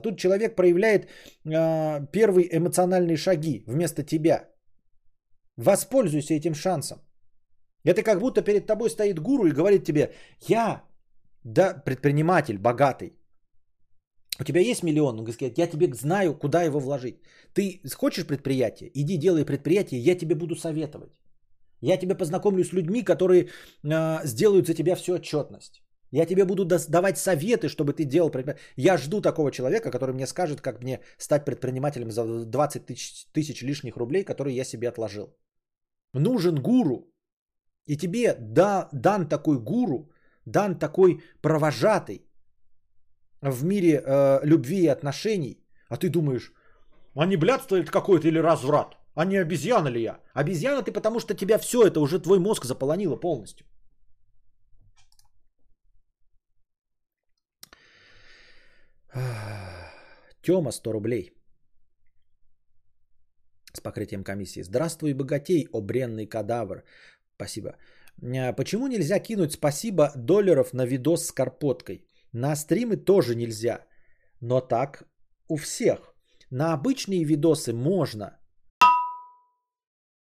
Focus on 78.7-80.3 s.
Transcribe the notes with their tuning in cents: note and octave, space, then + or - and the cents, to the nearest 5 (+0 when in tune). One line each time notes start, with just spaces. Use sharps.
B5 +0 D#6 +20